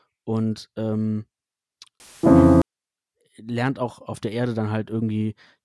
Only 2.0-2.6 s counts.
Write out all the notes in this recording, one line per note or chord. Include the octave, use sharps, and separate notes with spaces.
F2 C#3 E3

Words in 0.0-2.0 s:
und ähm,